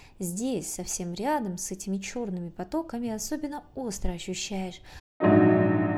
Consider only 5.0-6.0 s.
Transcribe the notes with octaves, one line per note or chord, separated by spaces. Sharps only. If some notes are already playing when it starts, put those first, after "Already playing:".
A#1 G#2 F#3 D#4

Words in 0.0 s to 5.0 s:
Здесь, совсем рядом с этими черными потоками, особенно остро ощущаешь